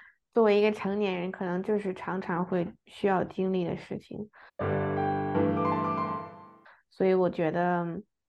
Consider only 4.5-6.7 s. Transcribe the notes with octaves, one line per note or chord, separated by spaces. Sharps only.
G1 G2 D3 G3 D5
G5
G2 E3 A3
D6
C6
A5
D6
C6